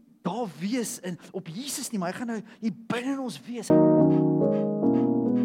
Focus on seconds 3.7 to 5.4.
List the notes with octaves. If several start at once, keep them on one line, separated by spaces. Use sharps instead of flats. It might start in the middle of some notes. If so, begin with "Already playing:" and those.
Already playing: D#3 F#3 A#3 D#4
D#3 F#3 C#4
G#3 D#4 A#4 C#5
B2 A#3 C#4 E4
B2 G#3 B3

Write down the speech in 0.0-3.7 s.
daar wees in op Jesus nie, maar hy gaan nou hier binne in ons wees